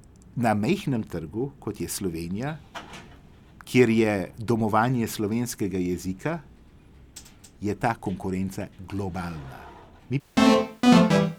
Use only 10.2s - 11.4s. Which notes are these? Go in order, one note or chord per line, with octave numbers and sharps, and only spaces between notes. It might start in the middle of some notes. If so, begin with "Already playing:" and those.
A3 C4
B3
F3 A3
E3 G3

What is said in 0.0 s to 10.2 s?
na mehkem trgu, kot je Slovenija, kjer je domovanje slovenskega jezika, je ta konkurenca globalna. Mi